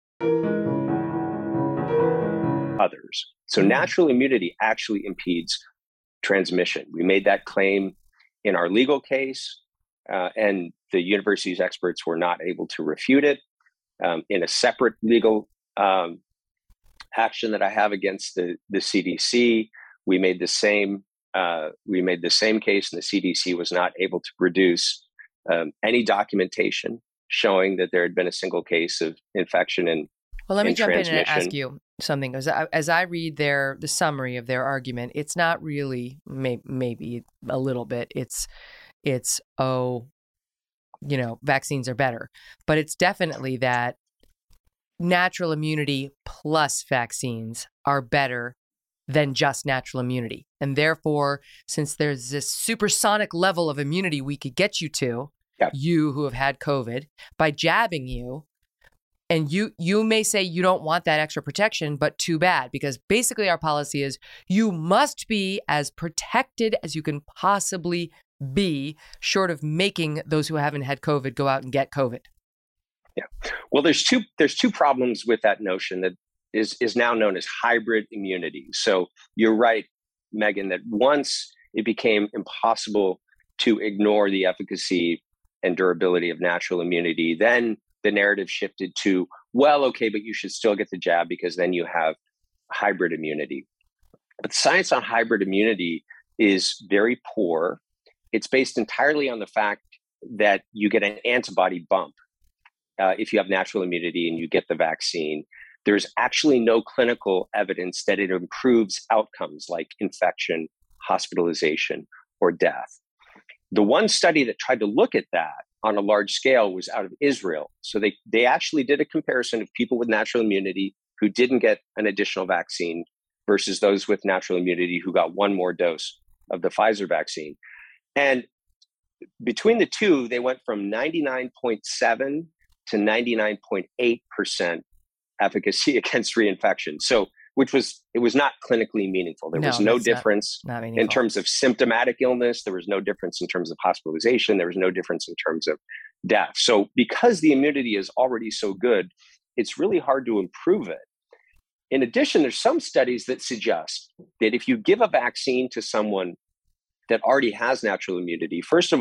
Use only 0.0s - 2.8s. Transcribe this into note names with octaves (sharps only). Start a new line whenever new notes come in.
E3 A#4
G#3
C#3
E2
E3
G#3
C#3
E2
A#4
E3 B4
G#3
C#3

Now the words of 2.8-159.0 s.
others. So mm-hmm. natural immunity actually impedes transmission. We made that claim in our legal case, uh, and the university's experts were not able to refute it. Um, in a separate legal um, action that I have against the the CDC. We made the same uh, we made the same case, and the CDC was not able to produce um, any documentation showing that there had been a single case of infection and well, let me jump in and ask you something. As I, as I read their the summary of their argument, it's not really may, maybe a little bit. It's it's oh, you know, vaccines are better, but it's definitely that natural immunity plus vaccines are better than just natural immunity. And therefore, since there's this supersonic level of immunity we could get you to, you who have had COVID, by jabbing you, and you you may say you don't want that extra protection, but too bad because basically our policy is you must be as protected as you can possibly be, short of making those who haven't had COVID go out and get COVID. Yeah. Well, there's two there's two problems with that notion that is is now known as hybrid immunity. So you're right, Megyn, that once it became impossible to ignore the efficacy and durability of natural immunity, then the narrative shifted to, well, okay, but you should still get the jab because then you have hybrid immunity. But science on hybrid immunity is very poor. It's based entirely on the fact that you get an antibody bump uh, if you have natural immunity and you get the vaccine. There's actually no clinical evidence that it improves outcomes like infection, hospitalization, or death. The one study that tried to look at that on a large scale was out of Israel. So they, they actually did a comparison of people with natural immunity who didn't get an additional vaccine versus those with natural immunity who got one more dose of the Pfizer vaccine. And between the two, they went from 99.7 to 99.8% efficacy against reinfection. So, which was it was not clinically meaningful. There No, was no that's not- difference Not in terms of symptomatic illness. There was no difference in terms of hospitalization. There was no difference in terms of death. So, because the immunity is already so good, it's really hard to improve it. In addition, there's some studies that suggest that if you give a vaccine to someone that already has natural immunity, first of